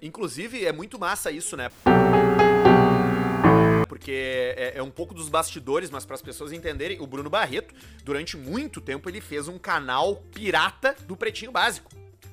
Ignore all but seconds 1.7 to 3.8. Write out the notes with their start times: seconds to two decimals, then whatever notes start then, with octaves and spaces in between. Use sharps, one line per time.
1.86 C2 B2 F#3 G4 A4
2.13 G#4
2.39 G#4
2.65 C2 B2 F#3 G4
3.44 A1 A2 E3 A3